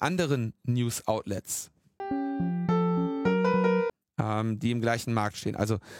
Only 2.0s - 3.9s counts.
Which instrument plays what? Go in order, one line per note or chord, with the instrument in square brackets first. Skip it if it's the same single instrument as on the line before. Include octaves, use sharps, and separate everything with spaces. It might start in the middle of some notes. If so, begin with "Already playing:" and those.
Already playing: [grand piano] G4
[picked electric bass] C#4
F3
[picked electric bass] F3 [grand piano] A4
[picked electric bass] C#4
[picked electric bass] F#3 [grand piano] A#4
[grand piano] B4
[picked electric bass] F#3
[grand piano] A#4